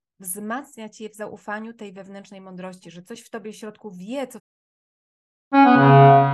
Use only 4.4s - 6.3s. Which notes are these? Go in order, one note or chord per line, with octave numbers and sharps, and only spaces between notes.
C#4
B3
C#3